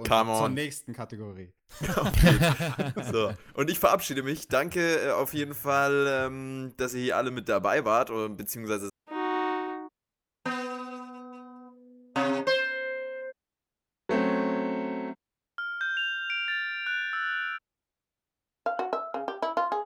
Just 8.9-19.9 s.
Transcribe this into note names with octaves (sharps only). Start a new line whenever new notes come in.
D#4 F#4
B3
C3
C5
F#3 A3 C4 C#4
F6
G6
F7
D7
A6
F#6
E6
F5
F#4
E5
C#3
G4
E4
F4
G#4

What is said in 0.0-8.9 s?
Und Come zur on. nächsten Kategorie. So, und ich verabschiede mich. Danke äh, auf jeden Fall, ähm, dass ihr hier alle mit dabei wart oder beziehungsweise